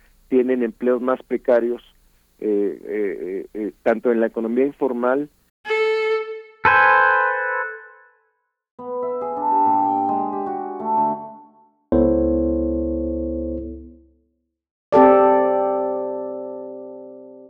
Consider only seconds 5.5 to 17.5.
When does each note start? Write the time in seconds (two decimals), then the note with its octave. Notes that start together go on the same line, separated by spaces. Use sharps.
5.66 A4
6.65 A4 B4 C5 G#5
8.79 B3
9.02 E5
9.21 G#4
9.37 D4
9.51 G4
9.65 A#2
9.82 G5
10.09 G#3
10.33 G4
10.46 F#4
10.80 A3
10.97 D3
11.92 C#2 B3 E4 A4 C5 C#5
14.92 C4 G4 A4 D5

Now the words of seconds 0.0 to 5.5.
tienen empleos más precarios eh, eh, eh, tanto en la economía informal